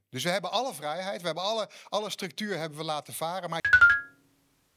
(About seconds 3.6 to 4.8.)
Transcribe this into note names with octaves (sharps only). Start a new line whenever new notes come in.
G#6
F#6
F6
G#6